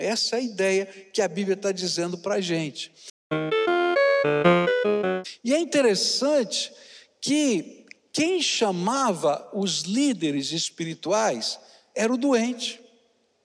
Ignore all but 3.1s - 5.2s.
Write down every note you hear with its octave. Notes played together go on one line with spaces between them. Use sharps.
D#3
A4
F4
C#5
D3
F3
B4
G#3
F#3